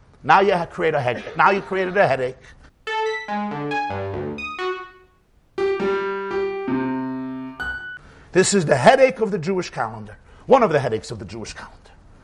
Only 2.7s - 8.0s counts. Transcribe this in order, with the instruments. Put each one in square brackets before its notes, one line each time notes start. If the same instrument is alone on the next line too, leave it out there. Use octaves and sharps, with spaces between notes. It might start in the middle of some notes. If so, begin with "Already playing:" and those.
[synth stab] A4
B6
G#3
D3
G#5
G2
D2
D#6
F#4
[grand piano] G4
G3
G4
C3
F#6